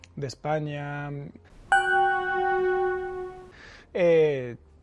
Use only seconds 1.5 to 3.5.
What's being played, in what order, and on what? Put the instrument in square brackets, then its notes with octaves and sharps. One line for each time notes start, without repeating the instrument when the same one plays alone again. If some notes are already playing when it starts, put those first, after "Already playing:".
[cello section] F#4 [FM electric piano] G5 F#6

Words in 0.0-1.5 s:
de España.